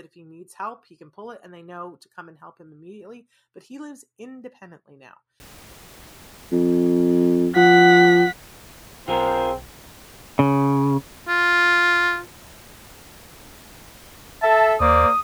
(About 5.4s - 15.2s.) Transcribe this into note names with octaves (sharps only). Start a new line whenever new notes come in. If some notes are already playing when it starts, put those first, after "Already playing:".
F2
F3 F#5 B6
B1 C4 F4 G#4 A#4 C5
C#3
F4
A4 E5 A5
D#2 A#3 C5 D5 D#6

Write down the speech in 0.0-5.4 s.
if he needs help, he can pull it and they know to come and help him immediately. But he lives independently now.